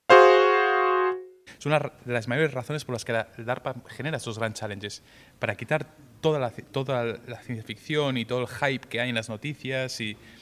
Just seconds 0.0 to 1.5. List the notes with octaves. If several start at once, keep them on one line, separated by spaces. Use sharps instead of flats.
F#4 G#4 C5 F5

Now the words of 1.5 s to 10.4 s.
una de las mayores razones por las que la, el DARPA genera estos gran challenges. Para quitar toda la, toda la ciencia ficción y todo el hype que hay en las noticias y